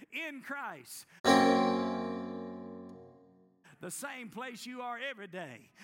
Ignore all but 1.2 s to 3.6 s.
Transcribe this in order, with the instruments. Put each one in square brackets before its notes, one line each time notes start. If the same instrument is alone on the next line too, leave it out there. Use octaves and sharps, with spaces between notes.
[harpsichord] F#2 A#3 C4 C#4 A#4 G5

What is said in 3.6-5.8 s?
The same place you are every day,